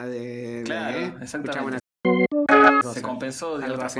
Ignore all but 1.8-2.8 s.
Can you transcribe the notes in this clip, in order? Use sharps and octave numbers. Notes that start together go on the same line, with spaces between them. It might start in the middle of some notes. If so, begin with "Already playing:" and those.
F#3 B3 C6
D4
C#4 G#4 D#5 F#5 G#5
G#4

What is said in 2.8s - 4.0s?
Se compensó de Algo otra así.